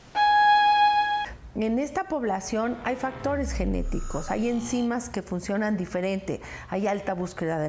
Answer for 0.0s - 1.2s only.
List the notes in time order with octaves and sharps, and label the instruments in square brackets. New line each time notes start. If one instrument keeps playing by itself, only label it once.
[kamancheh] G#5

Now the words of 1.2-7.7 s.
En esta población hay factores genéticos, hay enzimas que funcionan diferente, hay alta búsqueda de